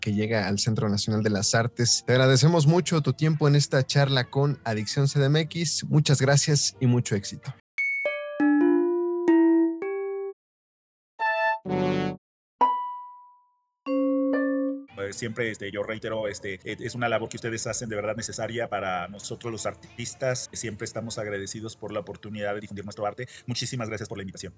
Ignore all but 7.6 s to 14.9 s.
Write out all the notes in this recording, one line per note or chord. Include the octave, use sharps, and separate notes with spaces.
C#7
D5
D4
F4
E4
G4
E5 A5
G1 D3 F#3
B5
C#4 C5
D5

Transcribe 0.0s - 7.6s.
que llega al Centro Nacional de las Artes. Te agradecemos mucho tu tiempo en esta charla con Adicción CDMX. Muchas gracias y mucho éxito.